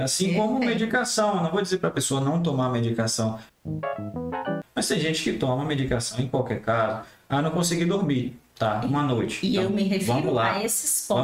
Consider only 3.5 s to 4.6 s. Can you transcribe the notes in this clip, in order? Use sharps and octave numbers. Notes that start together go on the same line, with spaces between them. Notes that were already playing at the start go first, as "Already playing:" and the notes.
D#2 G#2 D#3
G#4 C#5 D5 E5 F5
G#2 E5
E2 B3
C4 A4 C5 F#5 G#5 A#5
E3 G3 C#4 D5 G5 F#6